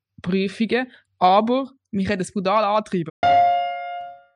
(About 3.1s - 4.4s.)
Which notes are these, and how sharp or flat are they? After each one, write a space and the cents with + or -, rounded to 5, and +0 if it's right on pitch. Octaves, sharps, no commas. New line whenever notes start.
C#5 +0 F5 +10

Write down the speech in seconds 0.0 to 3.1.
Prüfungen, aber mich hat es brutal angetrieben.